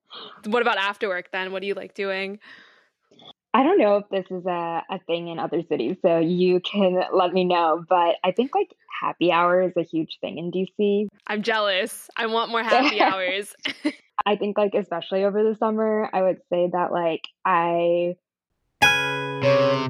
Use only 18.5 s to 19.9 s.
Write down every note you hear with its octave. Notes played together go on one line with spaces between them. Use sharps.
C#3 B4 G#5 F6
C3 C#5